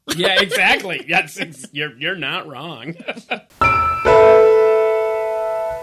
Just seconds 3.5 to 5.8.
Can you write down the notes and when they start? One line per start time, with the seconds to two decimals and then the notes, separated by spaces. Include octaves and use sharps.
3.61 E6 D7
4.05 A4 B4 E5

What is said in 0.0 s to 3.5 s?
yeah, exactly. That's you're you're not wrong.